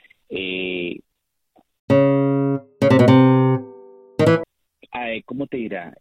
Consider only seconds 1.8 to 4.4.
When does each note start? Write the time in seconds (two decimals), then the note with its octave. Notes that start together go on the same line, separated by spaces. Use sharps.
1.90 C#3
2.82 C#3
2.90 C3
2.99 B2
3.08 C3
4.19 D#3
4.26 E3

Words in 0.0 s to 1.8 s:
Eh,